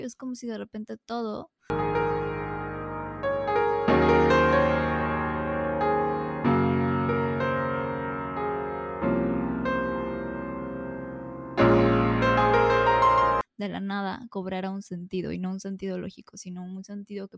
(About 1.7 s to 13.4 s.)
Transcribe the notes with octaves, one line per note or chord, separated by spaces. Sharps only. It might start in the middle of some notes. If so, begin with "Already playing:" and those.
Already playing: A#1 G#2 D#3 G#3 A#4 G#5
G#4
A#4
C#5
G#4
A#4
D#2 D#3 F#3 A#3 C#4 G#4
G#4
A#4
C5
C#5
G#4
F#2 C#3 F#3 A#3
A#4
C5
G#4
C2 C3 F3 A#3 C#4
C5
A#1 A#2 G#3 C#4 F4
C5
G#4
A#4
C5
A#5
C6
C6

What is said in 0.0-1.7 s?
es como si de repente todo